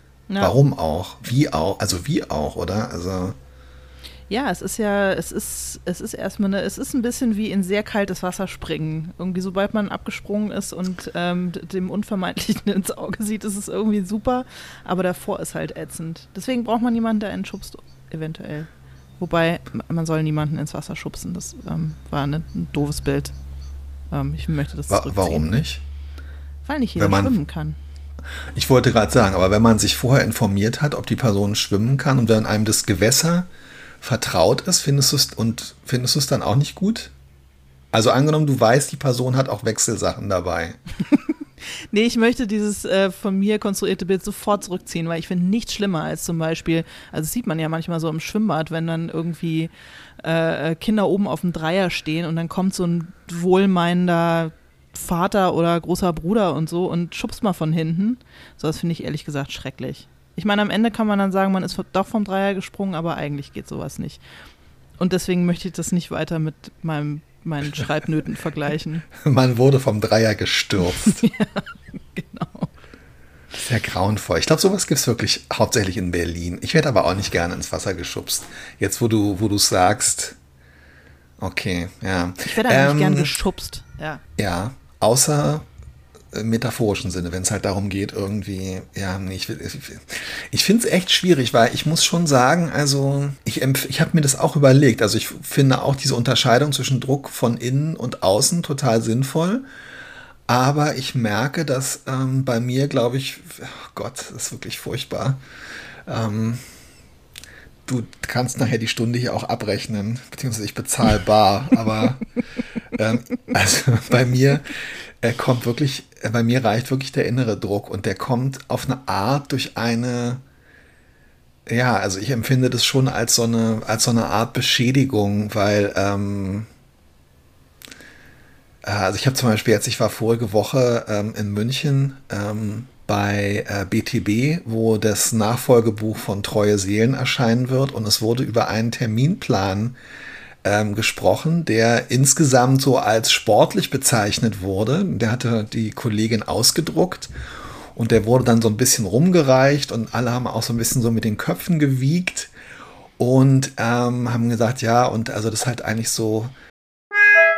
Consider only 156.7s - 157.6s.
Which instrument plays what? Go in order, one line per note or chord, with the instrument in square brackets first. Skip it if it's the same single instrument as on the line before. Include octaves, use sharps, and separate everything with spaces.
[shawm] G#4
[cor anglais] E5